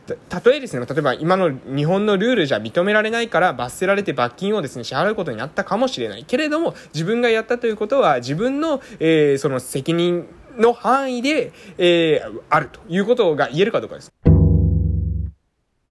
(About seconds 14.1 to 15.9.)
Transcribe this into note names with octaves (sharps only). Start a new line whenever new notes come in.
C#2 F#2 D#3 E3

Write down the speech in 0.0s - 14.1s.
た例えですね、例えば今の日本のルールじゃ認められないから罰せられて罰金をですね、支払うことになったかもしれない。けれども、自分がやったということは自分の、えー、その責任の範囲で、えー、あるということが言えるかどうかです。